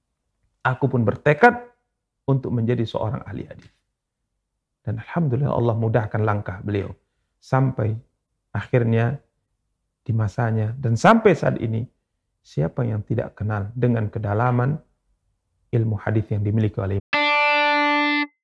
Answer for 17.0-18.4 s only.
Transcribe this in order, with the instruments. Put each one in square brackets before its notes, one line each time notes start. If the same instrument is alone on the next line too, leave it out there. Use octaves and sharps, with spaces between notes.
[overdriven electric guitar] D4